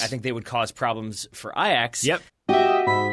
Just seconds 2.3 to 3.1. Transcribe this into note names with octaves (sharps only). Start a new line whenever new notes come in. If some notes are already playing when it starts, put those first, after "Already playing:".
F#4 G4 D#5 E5
G#2 B5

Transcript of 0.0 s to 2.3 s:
Yes. I think they would cause problems for Ajax. Yep.